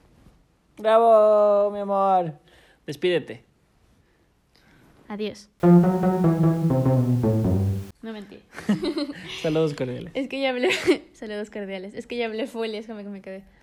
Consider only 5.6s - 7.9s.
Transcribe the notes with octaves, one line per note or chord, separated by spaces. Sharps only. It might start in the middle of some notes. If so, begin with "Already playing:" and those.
F3
F#3
F#3
E3
E3
C3
C3
B2
A2
F#2
G2